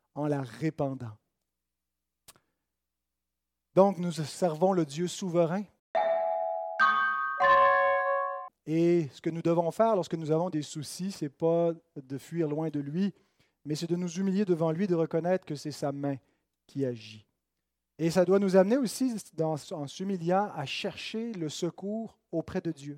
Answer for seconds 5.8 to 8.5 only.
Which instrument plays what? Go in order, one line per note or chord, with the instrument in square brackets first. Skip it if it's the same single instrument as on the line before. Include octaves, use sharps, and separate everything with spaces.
[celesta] E5 F#5 G#5
C#6 D#6 G6
[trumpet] C#5 [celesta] F#5 C6 A6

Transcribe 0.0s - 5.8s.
en la répandant? Donc, nous servons le Dieu souverain.